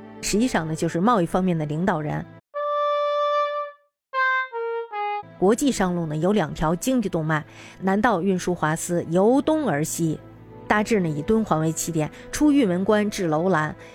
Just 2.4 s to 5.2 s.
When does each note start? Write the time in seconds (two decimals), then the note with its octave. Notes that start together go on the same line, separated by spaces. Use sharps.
2.56 D5
4.14 C5
4.53 A#4
4.92 G#4